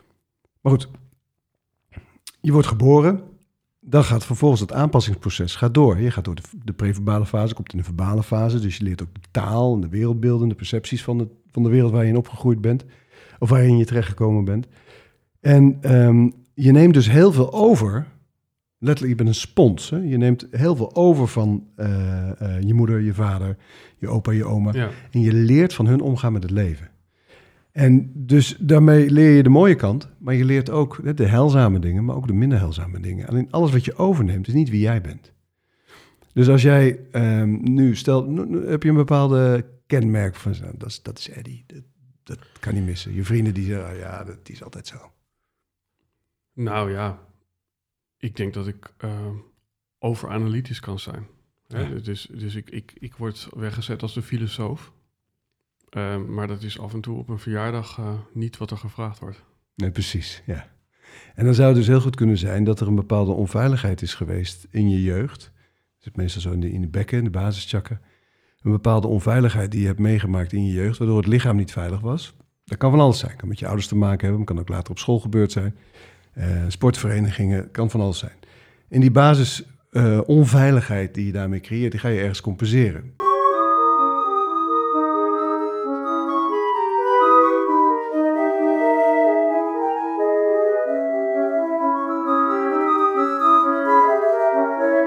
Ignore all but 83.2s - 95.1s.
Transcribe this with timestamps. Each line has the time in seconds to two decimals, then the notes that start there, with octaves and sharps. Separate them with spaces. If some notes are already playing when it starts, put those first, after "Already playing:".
Already playing: G4 C#6
83.29 C#5
83.52 E4 D#6
83.76 A#4
83.98 C#4
84.21 G4
84.45 E4
84.67 A#4
84.90 D#4
85.13 G#4
85.36 D#4 E6
85.59 G#4 E6
85.82 C#4
86.04 E4 D#6
86.28 E4 C#6
86.50 G#4 B5
86.73 G4 A#5
86.88 A#5
86.96 B4
87.04 B5
87.19 E4 D#6
87.41 G4 C#6
87.65 D#4 B5
87.88 A#4
88.10 D#4 D#5
88.24 D#5
88.34 G4 E5
88.57 D#4
88.80 A#4
89.03 D#4
89.25 G#4
89.48 E4 G#5
89.64 G#5
89.72 A#4
89.79 G5
89.87 A#5
89.94 E4 G#5
90.17 G#4 D#5
90.41 G4
90.64 B4
90.85 C#4 E5
91.09 G4
91.32 C#4
91.54 E4
91.77 C#4 B5
91.93 C#6
92.00 E4
92.08 E6
92.23 C#4 D#6
92.46 G4 E6
92.69 D#4 E6
92.80 E6
92.85 D#6
92.92 G4
93.00 D#6
93.15 C#4 E6
93.38 E4 D#6
93.61 C#4
93.84 G#4 B5
94.01 D#5
94.06 G4 E5
94.22 E5
94.30 A#4
94.38 E5
94.53 C#4 E5
94.76 E4 C#5
94.91 E5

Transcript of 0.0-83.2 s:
Maar goed, je wordt geboren. Dan gaat vervolgens het aanpassingsproces gaat door. Je gaat door de, de preverbale fase, komt in de verbale fase. Dus je leert ook de taal en de wereldbeelden, de percepties van de, van de wereld waar je opgegroeid bent. Of waarin je terechtgekomen bent. En ehm, je neemt dus heel veel over. Letterlijk, je bent een spons. Hè? Je neemt heel veel over van eh, eh, je moeder, je vader, je opa, je oma. Ja. En je leert van hun omgaan met het leven. En dus daarmee leer je de mooie kant, maar je leert ook de heilzame dingen, maar ook de minder heilzame dingen. Alleen alles wat je overneemt is niet wie jij bent. Dus als jij ehm, nu, stel, nu- nu heb je een bepaalde kenmerk van, nou, dat is, dat is Eddie, dat, dat kan niet missen. Je vrienden die zeggen, ah, ja, dat die is altijd zo. Nou ja, ik denk dat ik eh, overanalytisch kan zijn. Hè? Dus, dus ik, ik, ik word weggezet als de filosoof. Eh, maar dat is af en toe op een verjaardag eh, niet wat er gevraagd wordt. Nee, precies, ja. En dan zou het dus heel goed kunnen zijn dat er een bepaalde onveiligheid is geweest in je jeugd. Dat zit meestal zo in de, in de bekken, in de basischakken. Een bepaalde onveiligheid die je hebt meegemaakt in je jeugd, waardoor het lichaam niet veilig was. Dat kan van alles zijn. Kan met je ouders te maken hebben, kan ook later op school gebeurd zijn. Eh, sportverenigingen, kan van alles zijn. In die basis eh, die je daarmee creëert, die ga je ergens compenseren.